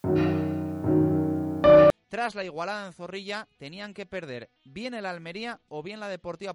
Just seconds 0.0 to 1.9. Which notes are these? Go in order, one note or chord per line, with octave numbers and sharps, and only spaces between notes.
F#2 D#3 F#3
F#2 D#3 F#3
F#2 D#3 F#3 D5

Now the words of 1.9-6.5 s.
tras la igualada en Zorrilla tenían que perder bien el Almería o bien la Deportiva